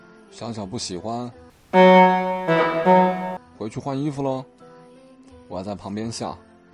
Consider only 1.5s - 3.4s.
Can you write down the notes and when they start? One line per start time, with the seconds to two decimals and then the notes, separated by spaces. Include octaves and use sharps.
1.74 F#3
2.48 E3
2.86 F#3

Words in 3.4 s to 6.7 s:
回去换衣服喽。”我在旁边笑，